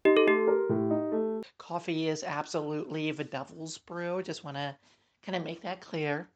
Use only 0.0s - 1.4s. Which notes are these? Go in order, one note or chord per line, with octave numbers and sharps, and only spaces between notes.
D#4 G4
A4
A3 G4
A#4
A2
D#4
A3